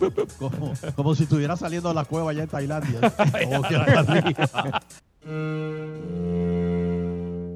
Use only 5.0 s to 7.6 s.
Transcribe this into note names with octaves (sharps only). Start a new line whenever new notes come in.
D#3
F2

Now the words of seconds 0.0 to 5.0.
como, como si estuviera saliendo de la cueva allá en Tailandia. Para arriba.